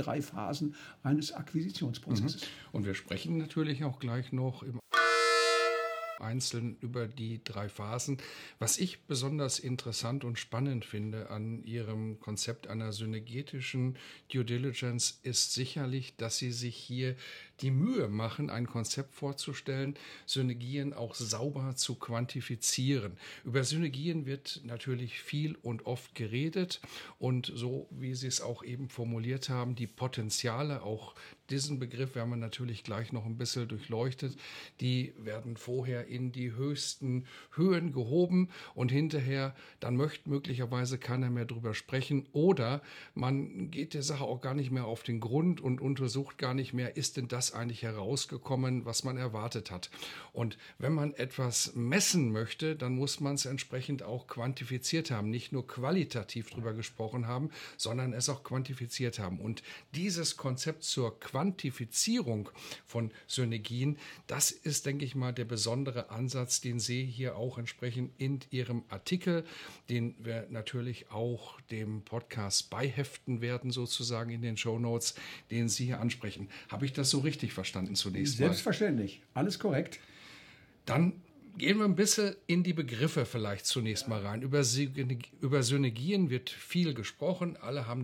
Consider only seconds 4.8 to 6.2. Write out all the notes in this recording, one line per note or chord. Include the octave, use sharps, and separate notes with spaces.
F4 A#4 E5 D6 F#6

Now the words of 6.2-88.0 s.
Einzelnen über die drei Phasen. Was ich besonders interessant und spannend finde an Ihrem Konzept einer synergetischen Due Diligence ist sicherlich, dass Sie sich hier die Mühe machen, ein Konzept vorzustellen, Synergien auch sauber zu quantifizieren. Über Synergien wird natürlich viel und oft geredet und so, wie Sie es auch eben formuliert haben, die Potenziale, auch diesen Begriff werden wir natürlich gleich noch ein bisschen durchleuchtet, die werden vorher in die höchsten Höhen gehoben und hinterher, dann möchte möglicherweise keiner mehr drüber sprechen oder man geht der Sache auch gar nicht mehr auf den Grund und untersucht gar nicht mehr, ist denn das eigentlich herausgekommen, was man erwartet hat. Und wenn man etwas messen möchte, dann muss man es entsprechend auch quantifiziert haben, nicht nur qualitativ drüber gesprochen haben, sondern es auch quantifiziert haben. Und dieses Konzept zur Quantifizierung von Synergien, das ist, denke ich mal, der besondere Ansatz, den Sie hier auch entsprechend in Ihrem Artikel, den wir natürlich auch dem Podcast beiheften werden, sozusagen in den Show Notes, den Sie hier ansprechen. Habe ich das so richtig verstanden zunächst? Selbstverständlich, alles korrekt. Dann gehen wir ein bisschen in die Begriffe vielleicht zunächst mal rein. Über, über Synergien wird viel gesprochen. Alle haben